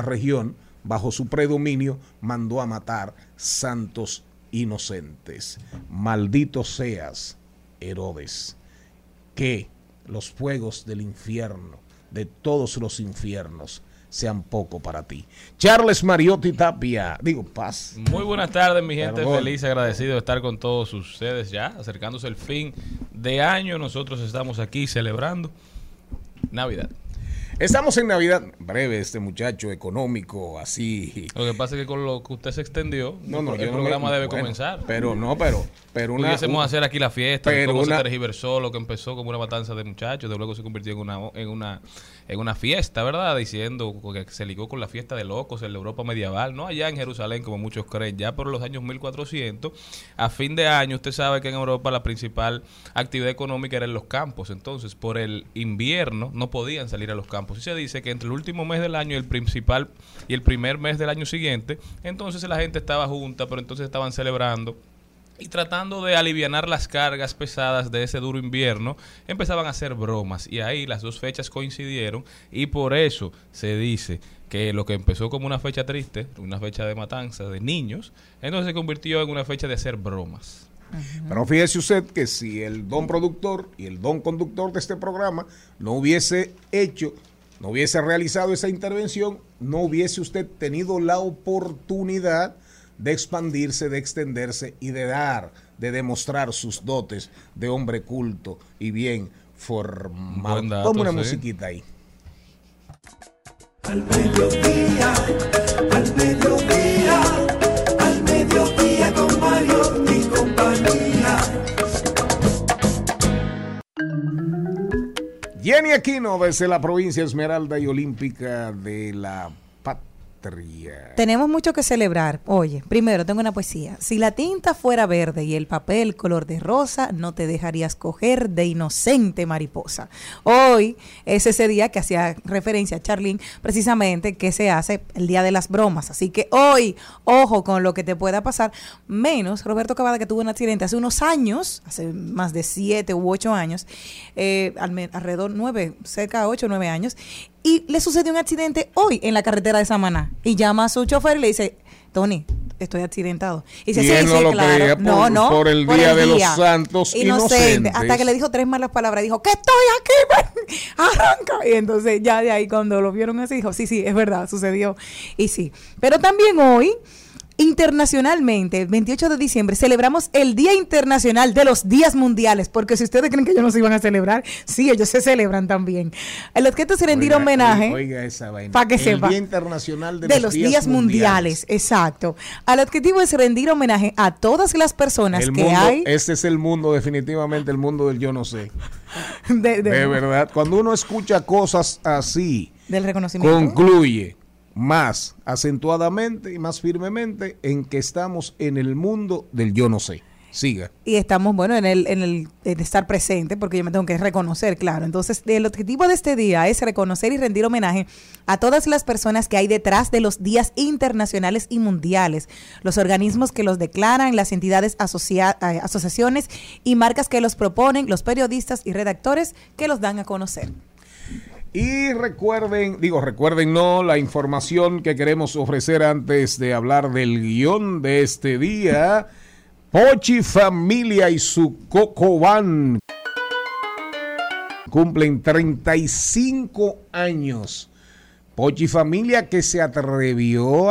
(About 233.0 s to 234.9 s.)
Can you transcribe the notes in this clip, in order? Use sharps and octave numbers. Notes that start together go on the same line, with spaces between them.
D#5
F#6
B4
B4
C6
G#4
D#4
D4
F5
F#4
G4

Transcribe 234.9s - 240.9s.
cumplen 35 años. Pochi Familia que se atrevió